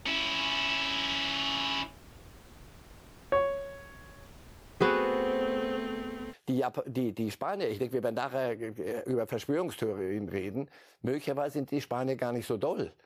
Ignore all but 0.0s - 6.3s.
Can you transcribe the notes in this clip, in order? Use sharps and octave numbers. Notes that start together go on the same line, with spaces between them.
C#4 E4
C#5
A3 B3 C4 F#4 G#4 C5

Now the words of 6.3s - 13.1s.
Die, Jap die, die Spanier, ich denke, wir werden nachher äh, über Verschwörungstheorien reden, möglicherweise sind die Spanier gar nicht so doll.